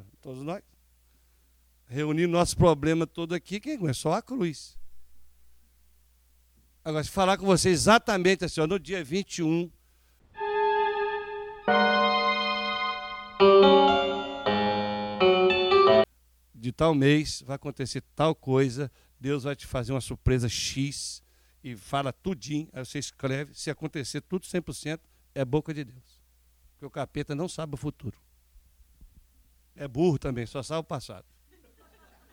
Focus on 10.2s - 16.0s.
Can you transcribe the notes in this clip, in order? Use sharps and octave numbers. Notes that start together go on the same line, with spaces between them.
G#4 G#5 A5
G#3 A#4 D5 F#5 C6 D#6
G3
C#4
F5
G#2
F#3
A5
G4
A2